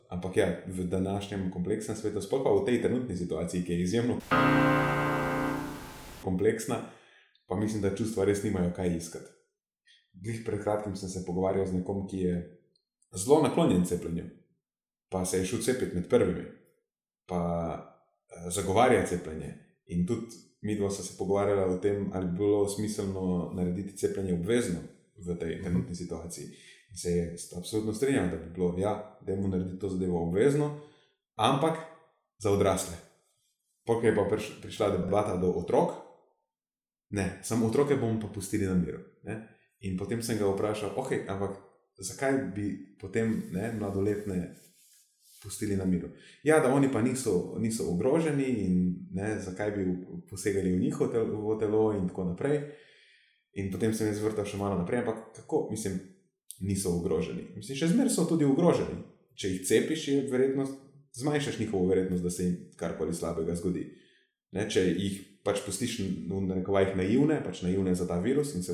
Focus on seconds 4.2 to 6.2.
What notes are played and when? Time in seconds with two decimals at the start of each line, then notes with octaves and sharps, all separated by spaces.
4.31 A#1 D3 C4 D#6 F6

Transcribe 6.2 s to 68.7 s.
kompleksna, pa mislim, da čustva res nimajo kaj iskati. Glih pred kratkim sem se pogovarjal z nekom, ki je zelo naklonjen cepljenju, pa se je šel cepiti med prvimi, pa uh, zagovarja cepljenje. In tudi mi dva smo se pogovarjali o tem, ali bi bilo smiselno narediti cepljenje obvezno v tej trenutni situaciji. In se je absolutno strinjal, da bi bilo, ja, da je mu narediti to zadevo obvezno, ampak za odrasle. Pokaj je pa priš, prišla debata do otrok, ne, samo otroke bomo pa pustili na miru. Ne? In potem sem ga vprašal, ok, ampak zakaj bi potem ne, mladoletne pustili na miru. Ja, da oni pa niso, niso ogroženi in ne, zakaj bi posegali v njihovo telo, telo in tako naprej. In potem sem jaz vrtal še malo naprej, ampak kako, mislim, niso ogroženi. Mislim, še zmeraj so tudi ogroženi. Če jih cepiš, je verjetnost, zmanjšaš njihovo verjetnost, da se jim karkoli slabega zgodi. Ne, če jih pač pustiš v nekovajih naivne, pač naivne za ta virus in se